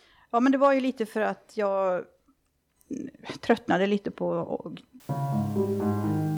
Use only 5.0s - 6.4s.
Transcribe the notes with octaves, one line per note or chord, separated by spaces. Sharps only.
C#3
G#2
G3
G#2
D#3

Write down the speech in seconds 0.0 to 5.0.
Ja, men det var ju lite för att jag tröttnade lite på